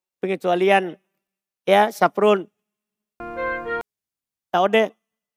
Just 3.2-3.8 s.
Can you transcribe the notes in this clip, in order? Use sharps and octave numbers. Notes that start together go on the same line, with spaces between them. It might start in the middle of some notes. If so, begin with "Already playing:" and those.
Already playing: D#3 A#3 F4
C5
A#4